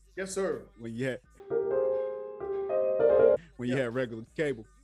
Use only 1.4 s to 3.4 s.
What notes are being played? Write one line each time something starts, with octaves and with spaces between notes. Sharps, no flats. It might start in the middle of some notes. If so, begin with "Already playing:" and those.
Already playing: G4
G4 A#4
G#4 C5
G4
C5 D#5
A#4 D5
G#4 C5
A#4 D5